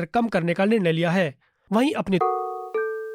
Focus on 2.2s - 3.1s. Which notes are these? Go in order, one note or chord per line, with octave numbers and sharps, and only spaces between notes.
F#4 A4 A#4 F#5 C#6 D#6
A4 G6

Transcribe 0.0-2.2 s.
कम करने का निर्णय लिया है। वहीं अपने